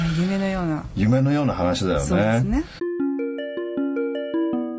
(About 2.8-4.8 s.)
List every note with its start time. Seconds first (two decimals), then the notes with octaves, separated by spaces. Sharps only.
2.81 F4
3.00 C#4
3.19 A#4
3.38 D5
3.57 F4
3.77 C#4
3.96 A#4
4.15 D5
4.34 E4
4.53 B3